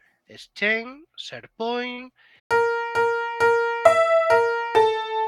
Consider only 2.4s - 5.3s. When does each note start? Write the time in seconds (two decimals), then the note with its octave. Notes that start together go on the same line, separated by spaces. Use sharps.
2.51 A#4
2.95 A#4
3.40 A#4
3.85 E5
4.30 A#4
4.75 A4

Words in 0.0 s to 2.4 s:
Exchange, SharePoint,